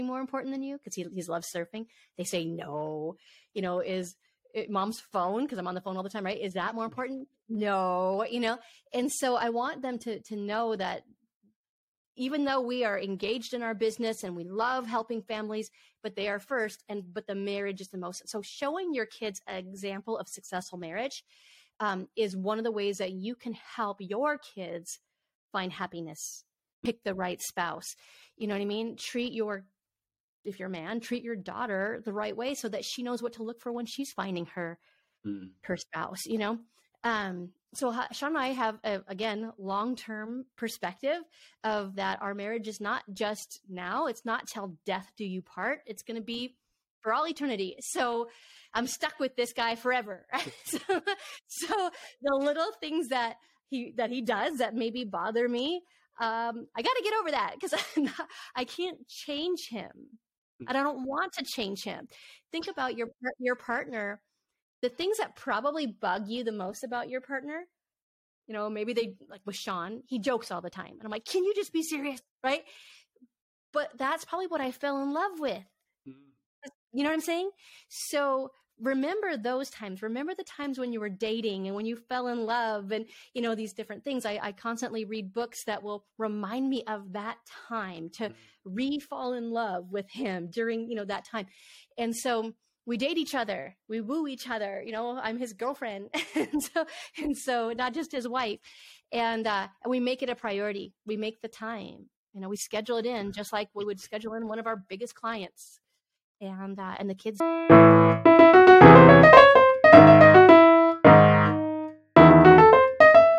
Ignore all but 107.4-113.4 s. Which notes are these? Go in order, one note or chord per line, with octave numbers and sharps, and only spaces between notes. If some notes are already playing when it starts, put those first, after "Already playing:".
Already playing: E4
A2 E3
E4
E4
F#4
F#4
E2 C3 E3 G#4
C5
C#5
D#5
C5
C#5
C5
D#5
G#2 D#3 E5
E5
D#5
F#4
E4
G#2 D#3 D#4
E2 D#3 E4
E4
F#4
A4
C5
D#5
E5